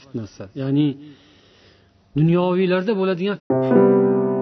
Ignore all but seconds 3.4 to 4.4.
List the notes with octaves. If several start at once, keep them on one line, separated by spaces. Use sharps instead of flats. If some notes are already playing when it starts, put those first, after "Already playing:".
C3
G3 B3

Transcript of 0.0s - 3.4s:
fitnasi. Ya'ni dunyoviylarda bo'ladigan